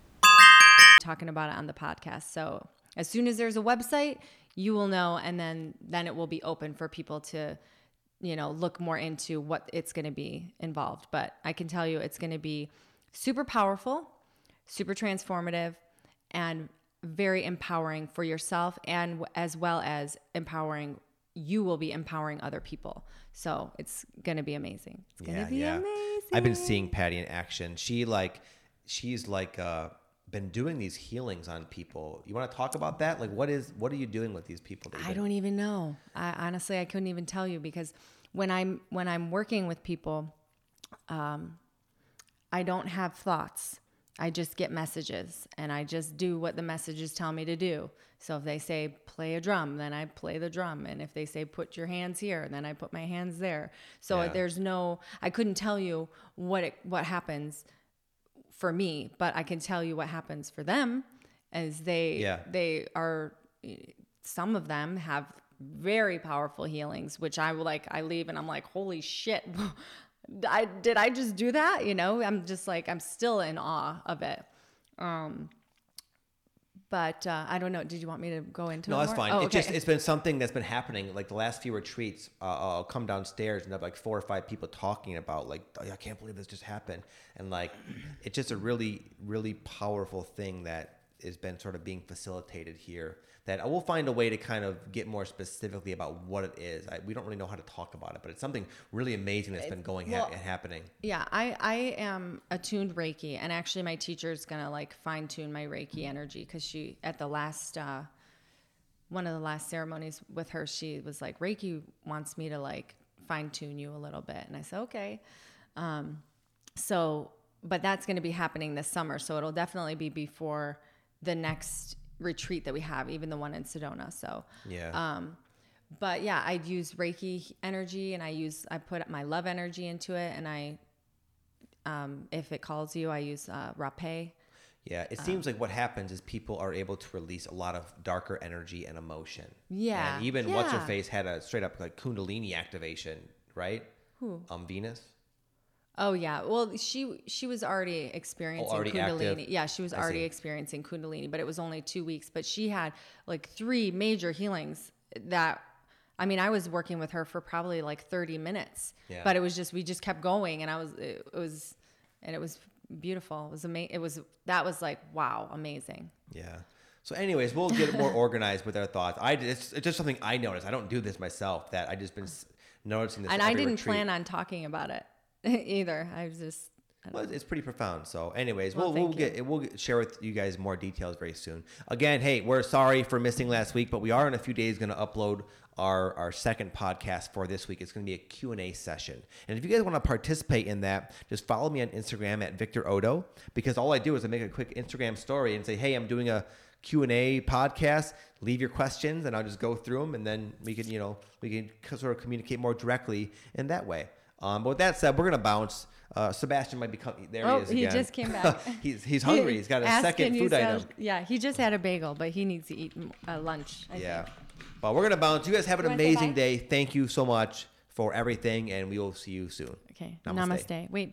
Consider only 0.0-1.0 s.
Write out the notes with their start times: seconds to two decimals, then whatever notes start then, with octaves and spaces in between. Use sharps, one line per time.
0.23 C6 D#6 G#6 E7 F7
0.38 G6 A#6 C7 F7 G7
0.60 G#6 D7
0.78 A6 A#6 C#7 D7 F#7 G7